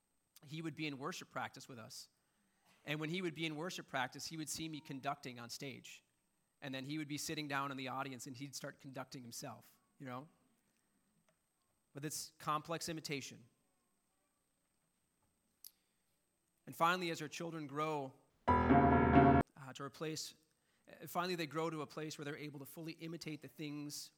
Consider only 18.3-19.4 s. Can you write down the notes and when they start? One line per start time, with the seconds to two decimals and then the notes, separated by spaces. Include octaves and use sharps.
18.48 E1 B5
18.69 D#2 C#3
18.92 E1
19.13 D#2 C#3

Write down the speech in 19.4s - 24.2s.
uh, to a place, uh, finally they grow to a place where they're able to fully imitate the things